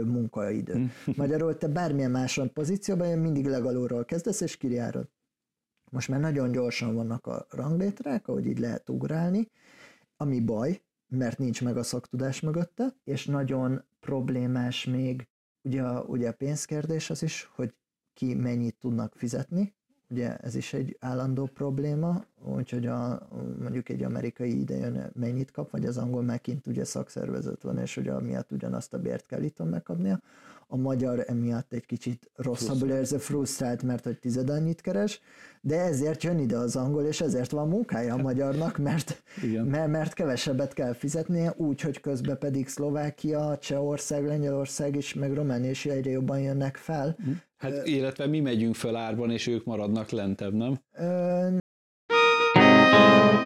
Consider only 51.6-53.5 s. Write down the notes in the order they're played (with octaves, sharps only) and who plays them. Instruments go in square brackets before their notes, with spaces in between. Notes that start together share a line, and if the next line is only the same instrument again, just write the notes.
[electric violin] A#4 D#6
[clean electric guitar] G#2 C3 F#3 [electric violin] C4 D#5
[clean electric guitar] C2 A2 G#3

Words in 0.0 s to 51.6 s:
munkaidő. Hm. Magyarul te bármilyen máson pozícióban mindig legalulról kezdesz, és kirjárod. Most már nagyon gyorsan vannak a ranglétrák, ahogy így lehet ugrálni, ami baj, mert nincs meg a szaktudás mögötte, és nagyon problémás még ugye a, ugye a pénzkérdés az is, hogy ki mennyit tudnak fizetni, ugye ez is egy állandó probléma, úgyhogy a, mondjuk egy amerikai idejön mennyit kap, vagy az angol megint ugye szakszervezet van, és ugye miatt ugyanazt a bért kell itt megkapnia. A magyar emiatt egy kicsit rosszabbul érzi, frusztrált, mert hogy tized annyit keres, de ezért jön ide az angol, és ezért van munkája a magyarnak, mert, mert, mert kevesebbet kell fizetnie, úgy, hogy közben pedig Szlovákia, Csehország, Lengyelország is, meg Románia is egyre jobban jönnek fel. Hát illetve mi megyünk fel árban, és ők maradnak lentebb, nem?